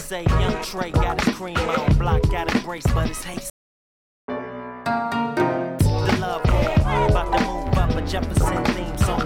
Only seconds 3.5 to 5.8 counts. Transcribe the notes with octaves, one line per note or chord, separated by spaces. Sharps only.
B1 B2 D5
A#2 A#3
D3 A#3 A#4
C3 F3 D#4 F4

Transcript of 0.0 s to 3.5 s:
Say young Trey got his cream on, block got his brace, but it's haste.